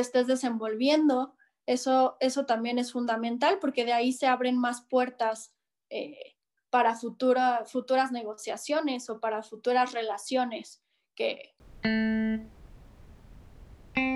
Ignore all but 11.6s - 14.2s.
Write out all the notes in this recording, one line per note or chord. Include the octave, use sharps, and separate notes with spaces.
A3
C4